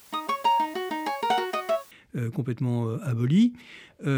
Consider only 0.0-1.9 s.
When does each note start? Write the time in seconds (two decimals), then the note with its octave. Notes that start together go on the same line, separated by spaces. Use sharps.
0.13 D#4 D#6
0.28 C#5 C#6
0.44 C#5 A#5
0.60 D#4
0.75 F#4
0.91 D#4
1.06 C#5 G#5
1.23 A#4
1.30 F#5
1.38 F#4
1.53 F#4 D#5
1.69 C#5 E5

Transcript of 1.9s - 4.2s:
euh, complètement euh, aboli.